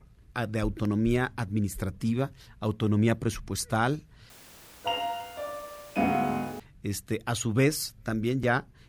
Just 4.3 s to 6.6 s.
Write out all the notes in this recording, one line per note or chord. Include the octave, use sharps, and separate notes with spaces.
B4 F5 A#5 F7
D5
D2 G#2 G#3 B3 F5 D#7